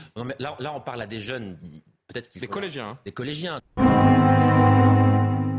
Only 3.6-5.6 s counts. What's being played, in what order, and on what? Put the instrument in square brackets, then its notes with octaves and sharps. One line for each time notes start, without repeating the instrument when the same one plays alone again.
[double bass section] G#2 D#3 B3 C4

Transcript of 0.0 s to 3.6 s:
Que, là, là, on parle à des jeunes peut-être qu'il des collégiens. Hein. Des collégiens.